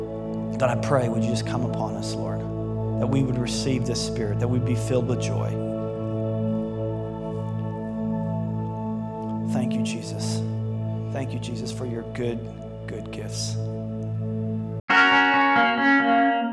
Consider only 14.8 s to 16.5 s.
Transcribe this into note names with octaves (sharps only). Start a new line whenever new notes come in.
C#4 F#4 A#4
C#4
C#4
A#3
C#4
A#3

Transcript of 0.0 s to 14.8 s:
God, I pray, would you just come upon us, Lord? That we would receive this spirit, that we'd be filled with joy. Thank you, Jesus. Thank you, Jesus, for your good, good gifts.